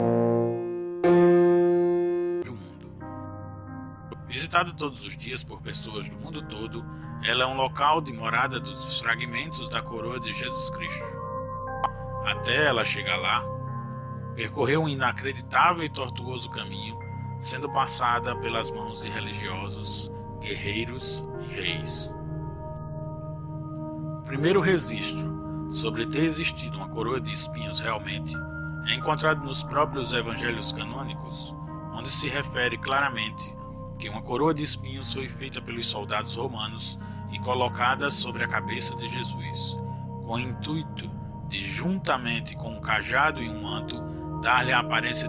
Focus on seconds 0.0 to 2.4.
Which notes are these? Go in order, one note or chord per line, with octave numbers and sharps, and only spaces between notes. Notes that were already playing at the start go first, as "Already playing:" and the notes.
Already playing: A#2 F3
F3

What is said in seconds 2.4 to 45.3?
do mundo. Visitada todos os dias por pessoas do mundo todo, ela é um local de morada dos fragmentos da coroa de Jesus Cristo. Até ela chegar lá, percorreu um inacreditável e tortuoso caminho, sendo passada pelas mãos de religiosos, guerreiros e reis. O primeiro registro sobre ter existido uma coroa de espinhos realmente é encontrado nos próprios evangelhos canônicos, onde se refere claramente que uma coroa de espinhos foi feita pelos soldados romanos e colocada sobre a cabeça de Jesus, com o intuito de, juntamente com um cajado e um manto, dar-lhe a aparência